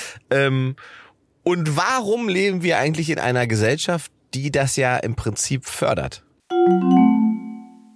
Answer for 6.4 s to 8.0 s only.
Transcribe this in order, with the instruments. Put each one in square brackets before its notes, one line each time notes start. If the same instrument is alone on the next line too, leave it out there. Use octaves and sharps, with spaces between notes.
[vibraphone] F4 F#5
F#3 F#5
C4
F#5
A3